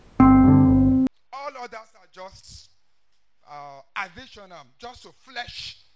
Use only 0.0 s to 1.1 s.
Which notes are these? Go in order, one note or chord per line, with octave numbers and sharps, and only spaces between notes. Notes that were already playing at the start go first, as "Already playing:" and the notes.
G1 C4
G2 D3
G1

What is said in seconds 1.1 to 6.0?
All others are just uh, additional, just to flesh